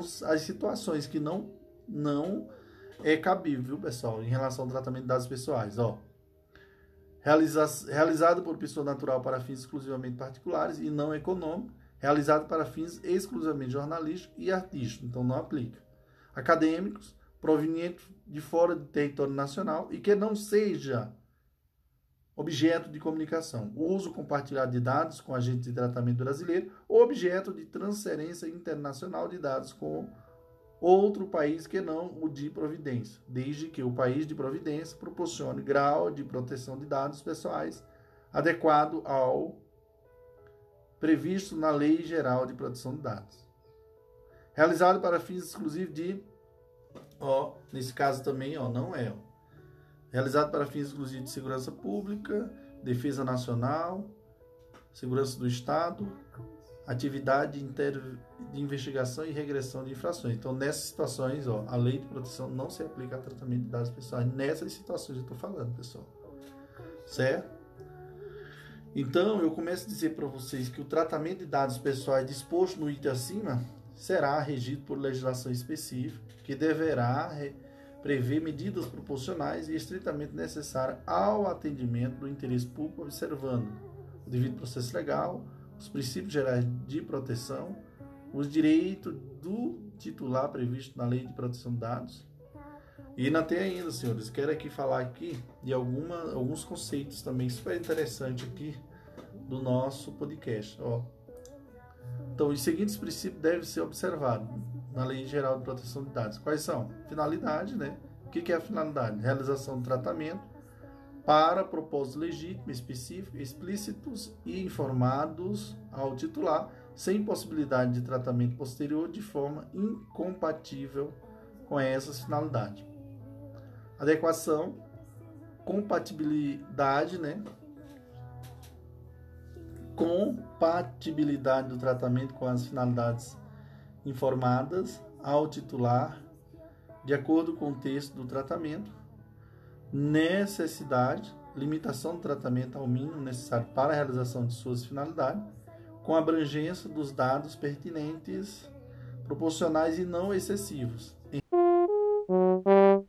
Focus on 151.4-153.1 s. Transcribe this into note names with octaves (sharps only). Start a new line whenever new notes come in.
F4
G#4
F#3
G3